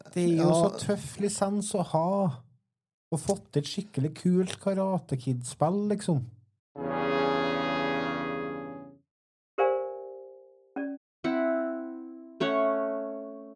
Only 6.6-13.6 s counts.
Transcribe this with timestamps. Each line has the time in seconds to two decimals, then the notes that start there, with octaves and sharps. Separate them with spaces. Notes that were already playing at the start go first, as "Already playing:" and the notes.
6.77 E2 G2 C#3 C#4 G#4
9.58 G4 A#4 C5 D5 F5 G#5
10.76 C#4 D5
11.24 C4 E4 F#5
12.40 A3 C#4 C#5 F#5